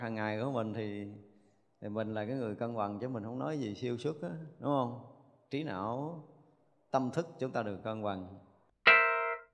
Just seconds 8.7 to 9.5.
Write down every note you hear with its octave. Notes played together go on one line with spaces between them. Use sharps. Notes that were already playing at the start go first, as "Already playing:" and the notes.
A#4 C5 E5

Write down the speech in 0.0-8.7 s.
hàng ngày của mình thì thì mình là cái người cân bằng chứ mình không nói gì siêu xuất á, đúng không? Trí não, tâm thức chúng ta được cân bằng,